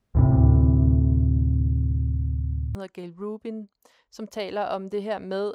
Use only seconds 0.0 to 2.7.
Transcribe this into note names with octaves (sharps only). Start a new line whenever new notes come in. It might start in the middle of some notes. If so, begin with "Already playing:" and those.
D2 A2 C3